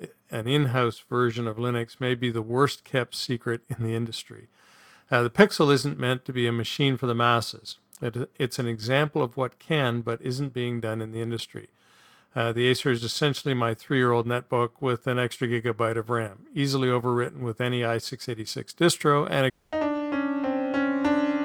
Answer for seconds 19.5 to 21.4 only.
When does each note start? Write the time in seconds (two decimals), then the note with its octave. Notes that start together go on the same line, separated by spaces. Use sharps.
19.73 D#4
19.81 D4
20.12 C#4
20.44 C4
20.74 C#4
21.04 D4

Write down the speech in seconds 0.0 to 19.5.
an in house version of Linux may be the worst kept secret in the industry. Uh, the Pixel isn't meant to be a machine for the masses. It, it's an example of what can but isn't being done in the industry. Uh, the Acer is essentially my three year old netbook with an extra gigabyte of RAM, easily overwritten with any i686 distro, and a